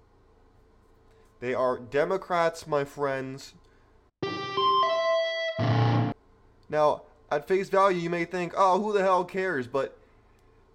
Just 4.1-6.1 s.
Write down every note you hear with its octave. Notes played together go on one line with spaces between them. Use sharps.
G4
C6
E5
A#2 D3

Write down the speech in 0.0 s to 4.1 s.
They are Democrats, my friends.